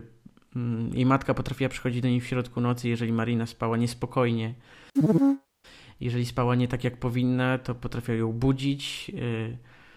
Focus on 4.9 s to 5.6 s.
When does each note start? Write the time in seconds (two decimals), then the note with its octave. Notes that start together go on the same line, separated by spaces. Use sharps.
4.96 C#4
5.02 D#3
5.07 A3
5.13 E3
5.19 C#4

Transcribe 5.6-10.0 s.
jeżeli spała nie tak jak powinna, to potrafią ją budzić y,